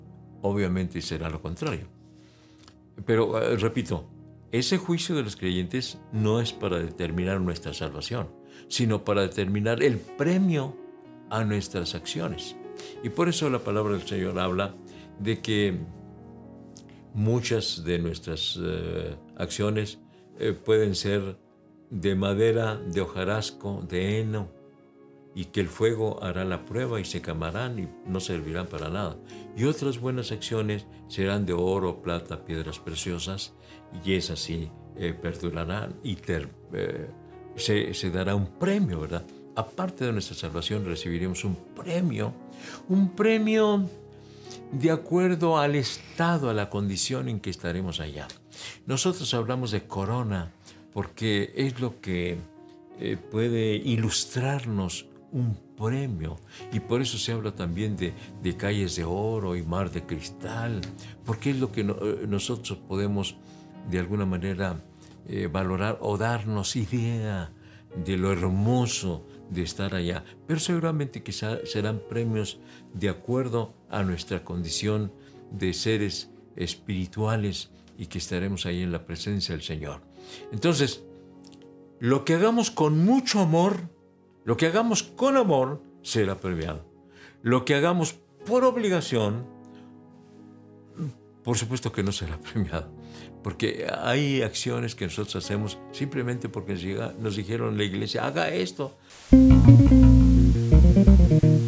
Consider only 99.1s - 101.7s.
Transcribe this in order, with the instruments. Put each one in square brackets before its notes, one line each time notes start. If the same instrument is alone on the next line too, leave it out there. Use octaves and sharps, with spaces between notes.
[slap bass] A#1 C4
A#1
A#2 C#4
C#4
A#1
C4
A#1
A#1
A#2
A#2
C2 D#3
F3
A#2
G3
C2 G3
F3
A#2
D#3
A#2 D#3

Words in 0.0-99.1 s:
obviamente será lo contrario. Pero eh, repito, ese juicio de los creyentes no es para determinar nuestra salvación, sino para determinar el premio a nuestras acciones. Y por eso la palabra del Señor habla de que muchas de nuestras eh, acciones eh, pueden ser de madera, de hojarasco, de heno, y que el fuego hará la prueba y se quemarán y no servirán para nada. Y otras buenas acciones serán de oro, plata, piedras preciosas, y esas sí eh, perdurarán y se, se dará un premio, ¿verdad? Aparte de nuestra salvación recibiremos un premio, un premio de acuerdo al estado, a la condición en que estaremos allá. Nosotros hablamos de corona porque es lo que eh, puede ilustrarnos un premio y por eso se habla también de, calles de oro y mar de cristal, porque es lo que eh, nosotros podemos de alguna manera eh, valorar o darnos idea de lo hermoso de estar allá, pero seguramente quizá serán premios de acuerdo a nuestra condición de seres espirituales y que estaremos ahí en la presencia del Señor. Entonces, lo que hagamos con mucho amor, lo que hagamos con amor, será premiado. Lo que hagamos por obligación, por supuesto que no será premiado. Porque hay acciones que nosotros hacemos simplemente porque nos dijeron la iglesia, haga esto.